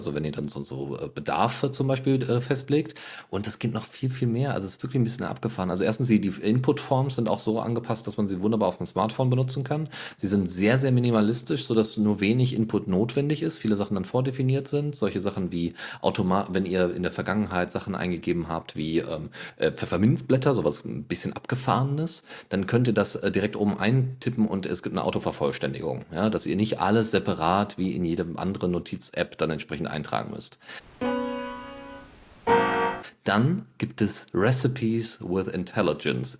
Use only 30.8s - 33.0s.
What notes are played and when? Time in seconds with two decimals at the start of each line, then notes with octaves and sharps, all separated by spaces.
31.01 B3 C#4
32.47 B1 G#2 A#3 C4 A#4 F#5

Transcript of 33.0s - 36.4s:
Dann gibt es Recipes with Intelligence.